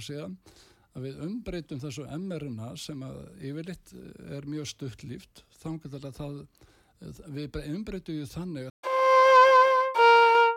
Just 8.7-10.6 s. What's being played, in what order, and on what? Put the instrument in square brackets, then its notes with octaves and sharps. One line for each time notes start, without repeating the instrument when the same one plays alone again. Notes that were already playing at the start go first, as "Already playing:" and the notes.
[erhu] C5
A#4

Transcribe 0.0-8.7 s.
að segja að við umbreytum þessu MR-na sem að yfirleitt er mjög stuttlíft, þannig að það við umbreytum þannig